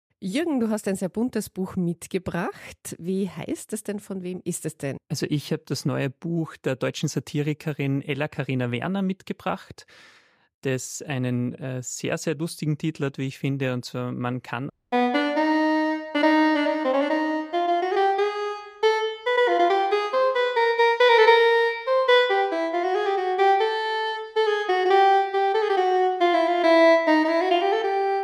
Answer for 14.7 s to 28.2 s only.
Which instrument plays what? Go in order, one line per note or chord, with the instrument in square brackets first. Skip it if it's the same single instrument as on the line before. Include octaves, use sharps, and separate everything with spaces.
[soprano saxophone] B3
D4
D#4
D4
D#4
D4
D#4
C4
C#4
D4
D#4
F4
F4
F#4
G#4
G4
G#4
A4
B4
B4
F4
F4
G4
G#4
C5
B4
A#4
A#4
B4
A#4
A4
A#4
C5
B4
G4
E4
F4
F#4
G#4
G4
F#4
G4
A4
A4
G#4
F#4
F#4
G4
G4
A4
G#4
G4
F#4
F4
E4
F4
E4
D#4
D#4
E4
F#4
F4
G4
A4
G4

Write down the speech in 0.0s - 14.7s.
Jürgen, du hast ein sehr buntes Buch mitgebracht. Wie heißt es denn? Von wem ist es denn? Also ich habe das neue Buch der deutschen Satirikerin Ella Karina Werner mitgebracht, das einen äh, sehr, sehr lustigen Titel hat, wie ich finde, und zwar Man kann